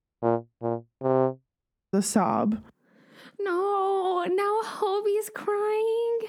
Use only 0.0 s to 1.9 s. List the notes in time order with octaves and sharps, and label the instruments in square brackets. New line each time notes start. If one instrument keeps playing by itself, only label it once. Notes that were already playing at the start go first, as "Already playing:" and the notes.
[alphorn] A#2
A#2
C3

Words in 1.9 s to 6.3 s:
a sob. No, now Hobi's crying.